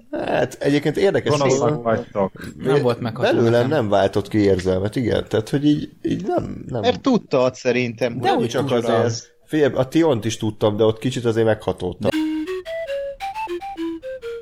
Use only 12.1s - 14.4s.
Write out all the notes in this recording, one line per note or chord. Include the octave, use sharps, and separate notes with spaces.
D#4
F#4
E5
C#5
G5
A5
F4
G5
E4
C5
A#4